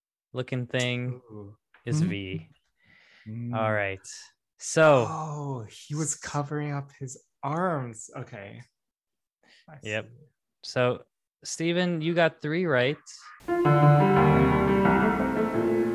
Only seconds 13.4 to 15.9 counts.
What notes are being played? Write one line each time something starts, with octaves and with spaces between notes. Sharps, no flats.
F4
D3
D3
G3
D#2
C3
G3
G3
C2
A3
C4
A3
A#2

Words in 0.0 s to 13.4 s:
looking thing Ooh. is Mhm. V. Mm. All right, so Oh, he was covering up his arms. Okay. I Yep. see. so Steven, you got three right.